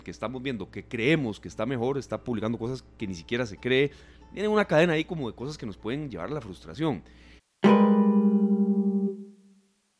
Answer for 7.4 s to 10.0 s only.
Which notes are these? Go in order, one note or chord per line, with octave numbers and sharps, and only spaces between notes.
G3 G#3 A#4 B4